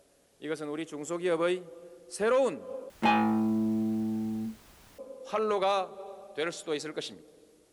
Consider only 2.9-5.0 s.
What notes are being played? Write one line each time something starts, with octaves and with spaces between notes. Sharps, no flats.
A2 G#5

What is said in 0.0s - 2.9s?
이것은 우리 중소기업의 새로운